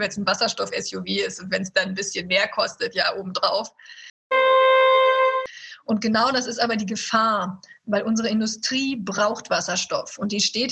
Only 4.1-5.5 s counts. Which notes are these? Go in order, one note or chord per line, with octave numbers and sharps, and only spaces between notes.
C5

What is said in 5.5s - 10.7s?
Und genau das ist aber die Gefahr, weil unsere Industrie braucht Wasserstoff und die steht